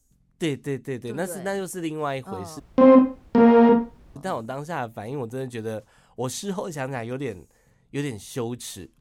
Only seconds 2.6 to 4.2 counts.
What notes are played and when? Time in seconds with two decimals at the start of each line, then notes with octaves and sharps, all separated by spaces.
2.78 C4
3.35 A#3